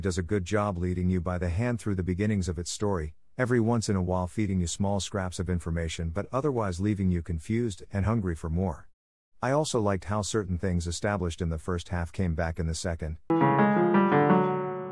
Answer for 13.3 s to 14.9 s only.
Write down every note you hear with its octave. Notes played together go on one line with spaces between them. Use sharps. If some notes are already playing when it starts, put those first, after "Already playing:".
Already playing: E3
C#3
G#3
F3
G3
D3
F#3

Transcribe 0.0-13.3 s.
does a good job leading you by the hand through the beginnings of its story, every once in a while feeding you small scraps of information but otherwise leaving you confused and hungry for more. I also liked how certain things established in the first half came back in the second,